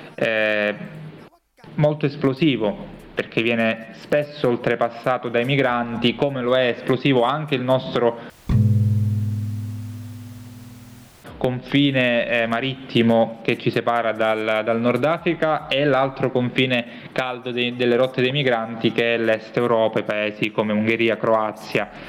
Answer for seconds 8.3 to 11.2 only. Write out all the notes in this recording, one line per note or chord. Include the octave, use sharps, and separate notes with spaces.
G#2 B2